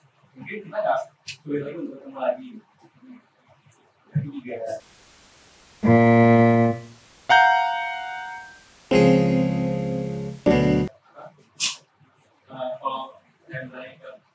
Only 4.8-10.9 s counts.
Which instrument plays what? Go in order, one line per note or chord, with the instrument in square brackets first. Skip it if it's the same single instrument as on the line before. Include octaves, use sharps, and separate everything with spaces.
[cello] A#2
[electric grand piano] F5 F#5 A#5 G6
[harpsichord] C#2 F3 G#4 [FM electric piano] C4
[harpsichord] D2 B2 [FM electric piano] F#3 D4